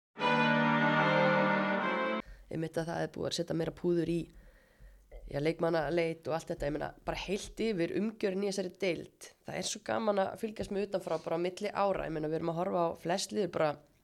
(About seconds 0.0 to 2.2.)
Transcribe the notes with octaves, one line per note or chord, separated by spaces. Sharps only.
D#3 G3 A#3 D4 B4
C5
F#3 A3 C#4 E4 C5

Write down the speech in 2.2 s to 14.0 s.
ég myndi að það er búið að setja meira púður í já, leikmannaleit og allt þetta, ég meina bara heilt yfir umgjörn í þessari deild það er svo gaman að fylgjast með utanfrá bara milli ára, ég meina við erum að horfa á flest liður bara,